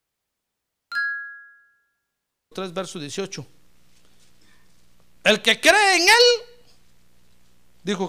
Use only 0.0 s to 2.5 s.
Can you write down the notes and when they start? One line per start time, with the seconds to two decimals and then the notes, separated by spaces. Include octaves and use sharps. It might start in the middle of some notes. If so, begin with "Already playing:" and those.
0.92 F6 G#6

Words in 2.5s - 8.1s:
3, verso 18. El que cree en él, dijo